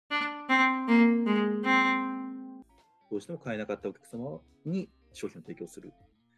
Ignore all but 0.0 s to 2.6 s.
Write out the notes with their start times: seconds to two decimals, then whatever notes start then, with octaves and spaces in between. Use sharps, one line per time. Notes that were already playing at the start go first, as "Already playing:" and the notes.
0.11 D4
0.49 C4
0.88 A#3
1.26 G#3
1.64 C4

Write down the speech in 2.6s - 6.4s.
どうしても買えなかったお客様に商品を提供する。